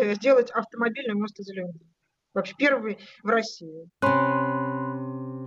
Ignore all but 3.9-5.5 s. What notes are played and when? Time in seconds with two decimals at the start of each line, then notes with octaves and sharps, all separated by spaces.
4.02 C3 C#4 B5 C6 F#6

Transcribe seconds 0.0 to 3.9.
сделать автомобильный мост из алюминия. Вообще первый в России.